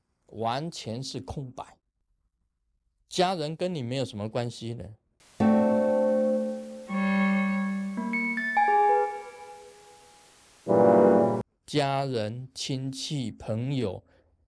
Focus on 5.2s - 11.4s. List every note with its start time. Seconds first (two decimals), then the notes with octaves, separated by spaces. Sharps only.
5.40 A3 C4 D4 F#4
6.90 G3 C#5
7.97 A#3
8.13 C#7
8.37 A6
8.57 G#5
8.68 G#4
8.89 B4
10.68 G2 A#2 C#3 E3 F#3 G3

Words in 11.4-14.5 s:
家人、亲戚、朋友